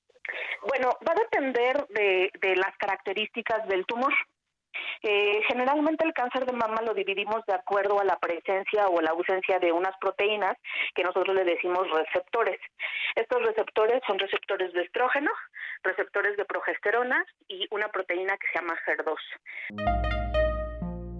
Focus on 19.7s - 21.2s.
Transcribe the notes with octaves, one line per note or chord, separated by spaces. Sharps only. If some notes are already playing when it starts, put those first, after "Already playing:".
Already playing: G#2
D#5
A#1 F5
D#5
F5
A#1 D#5
F3